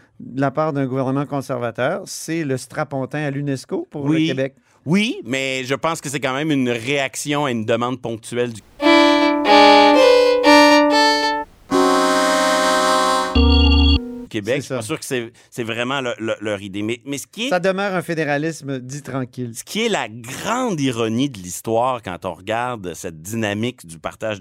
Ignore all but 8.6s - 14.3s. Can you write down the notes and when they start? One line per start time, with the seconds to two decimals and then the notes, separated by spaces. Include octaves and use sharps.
8.81 D4 E4
9.45 G#3 D4
9.96 B4 C5
10.44 D4 A#5
10.91 A4
11.72 F#3 C4 C#4 D#4 F#4
13.35 D2 B3 C#4 A#4